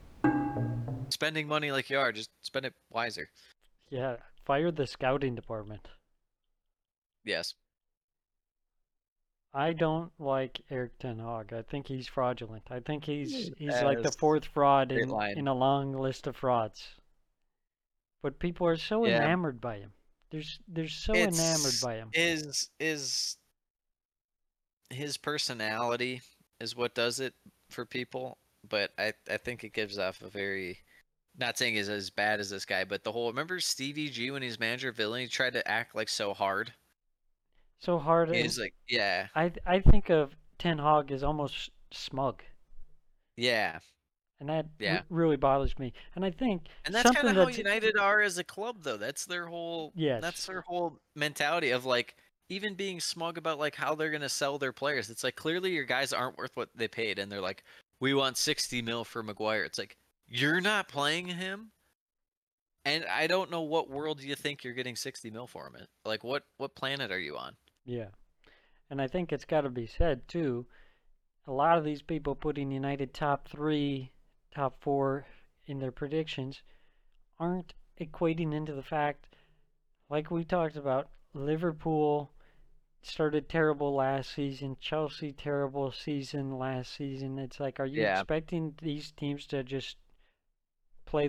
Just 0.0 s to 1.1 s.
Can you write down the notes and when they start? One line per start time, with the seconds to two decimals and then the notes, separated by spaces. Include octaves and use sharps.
0.24 C3 D4
0.56 A#2
0.88 C3